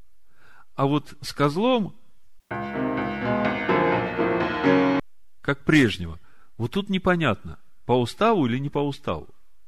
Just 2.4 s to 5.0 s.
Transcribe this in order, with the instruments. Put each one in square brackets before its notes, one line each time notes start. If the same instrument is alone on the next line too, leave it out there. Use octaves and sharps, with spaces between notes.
[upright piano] C#2
C3 D#3
C#2
B2 G#3
G#1
F#2 D3 F3 A#3
B1
A2 F3 A#3
D#2
C#3 F#3 A#3 C#4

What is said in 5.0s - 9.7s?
как прежнего, вот тут непонятно, по уставу или не по уставу.